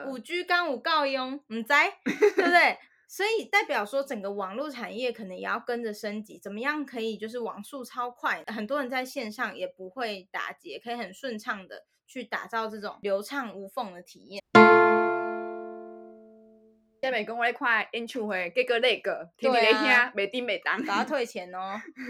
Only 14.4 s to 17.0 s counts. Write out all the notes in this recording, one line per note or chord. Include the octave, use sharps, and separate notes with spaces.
A3 F4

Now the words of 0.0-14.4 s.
五 G 刚五告用，唔知，对不对？所以代表说，整个网络产业可能也要跟着升级。怎么样可以就是网速超快，很多人在线上也不会打结，可以很顺畅的。去打造这种流畅无缝的体验。